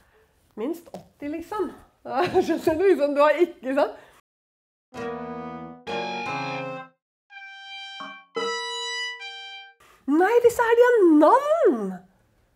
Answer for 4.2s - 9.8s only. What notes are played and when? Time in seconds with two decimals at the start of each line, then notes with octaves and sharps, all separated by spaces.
4.94 E2 E3 A#3 B3
5.87 F#3 A#3 D4 F4 G5 G#5
6.26 C#3 E3 C4 C5
7.32 G5
8.00 C#6
8.36 A#4 B5 E6
9.20 G5